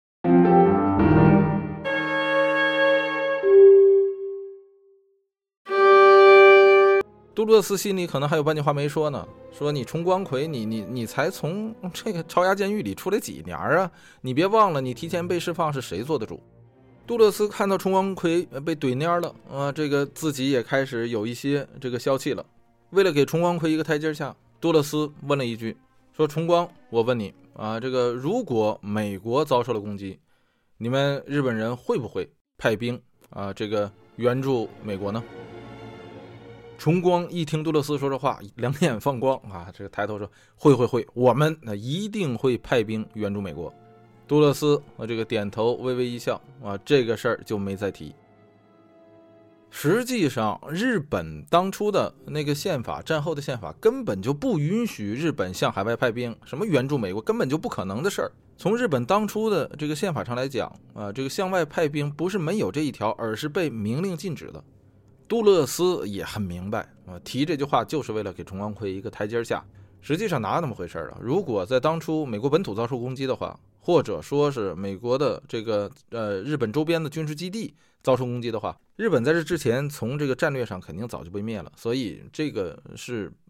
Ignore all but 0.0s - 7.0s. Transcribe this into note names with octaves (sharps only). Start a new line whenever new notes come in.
F3 C4
G4 A4 G5
G2
D#1 D#3
D#3 G3
D#3 A4 C#5
G4
G4 D5